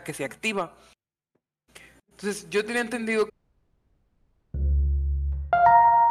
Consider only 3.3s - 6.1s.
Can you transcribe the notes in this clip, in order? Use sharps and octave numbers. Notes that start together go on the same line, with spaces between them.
C#2
F5
A#5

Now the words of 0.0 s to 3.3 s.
que se activa. Entonces, yo tenía entendido